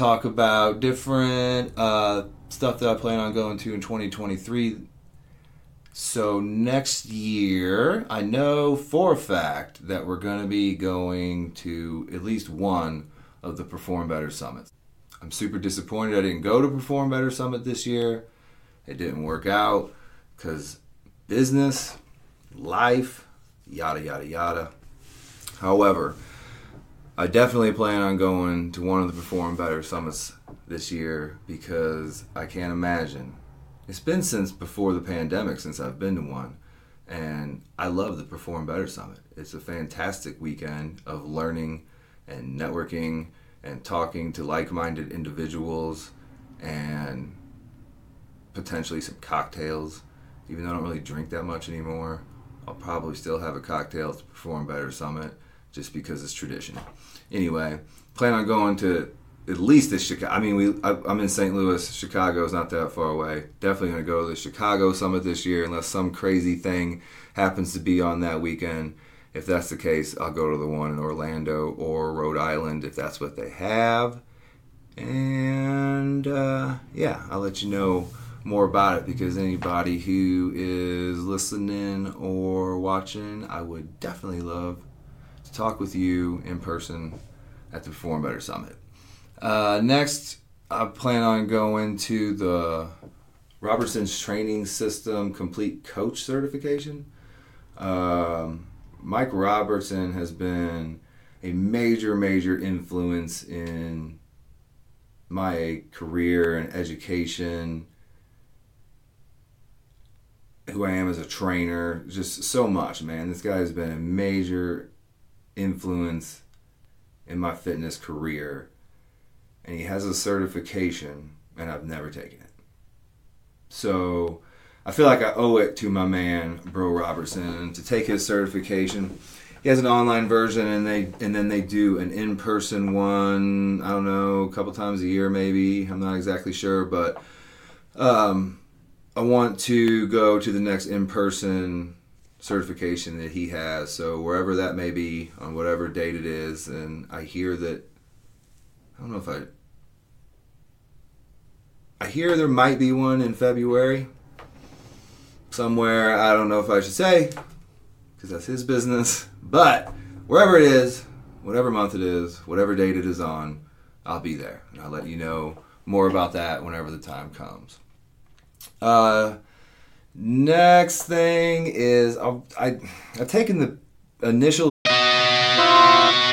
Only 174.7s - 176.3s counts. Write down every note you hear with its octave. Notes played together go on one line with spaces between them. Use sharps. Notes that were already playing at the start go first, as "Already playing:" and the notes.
F#4 D#5
E4 F4 C5